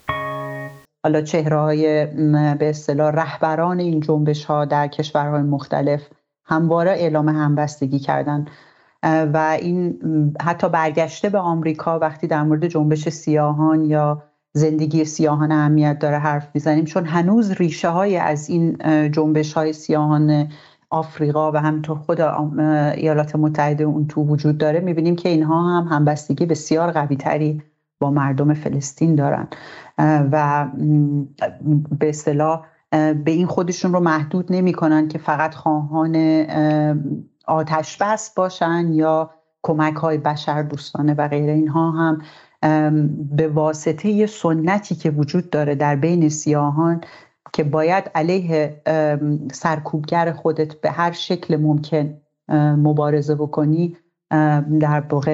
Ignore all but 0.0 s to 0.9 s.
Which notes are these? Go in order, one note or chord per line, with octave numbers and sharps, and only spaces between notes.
C#3 D#5 C#6